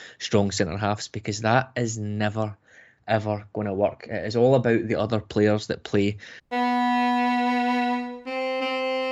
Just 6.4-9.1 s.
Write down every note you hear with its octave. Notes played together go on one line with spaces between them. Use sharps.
B3
C4
C4